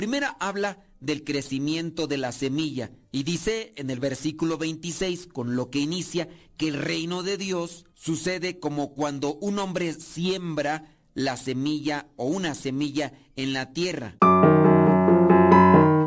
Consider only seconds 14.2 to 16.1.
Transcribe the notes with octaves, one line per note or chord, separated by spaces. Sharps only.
F#2 D6
D#3
F#2
F#2
F3
F#2
F#2 B5
D#3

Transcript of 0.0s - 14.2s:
primera habla del crecimiento de la semilla y dice en el versículo 26 con lo que inicia que el reino de Dios sucede como cuando un hombre siembra la semilla o una semilla en la tierra.